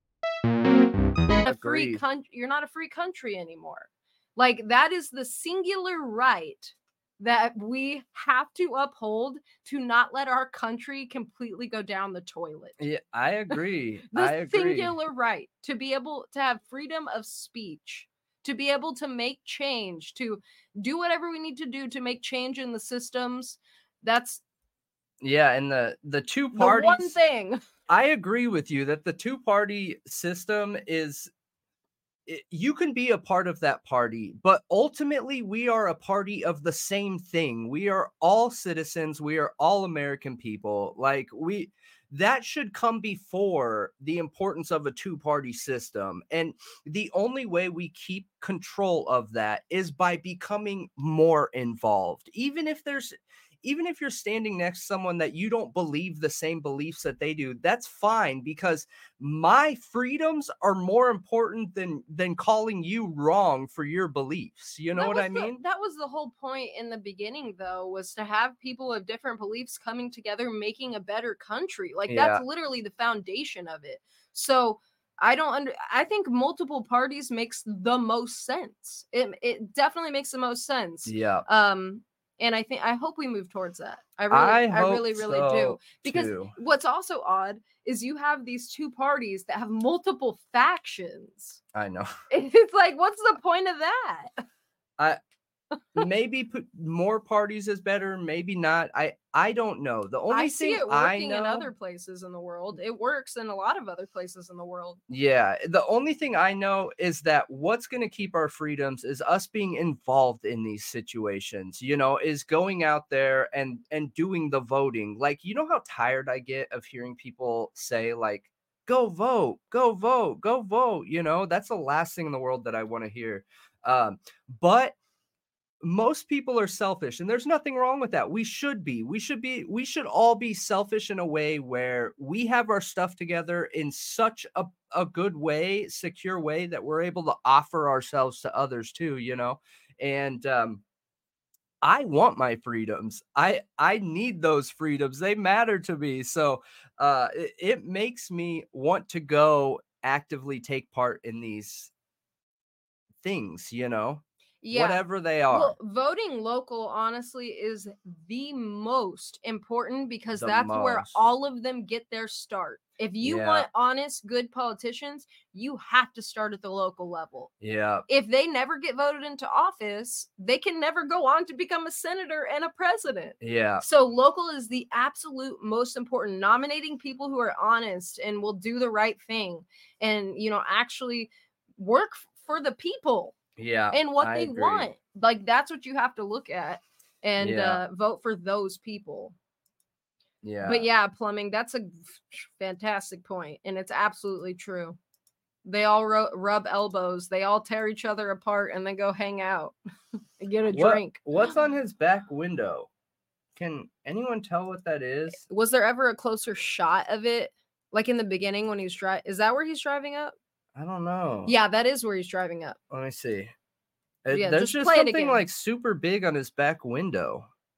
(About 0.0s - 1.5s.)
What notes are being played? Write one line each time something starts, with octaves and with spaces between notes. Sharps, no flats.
E5
A#2
F#3 A#3 C4
C2 G2
E2 D#6
A1 G#3 G#4 D#5 B5 C#7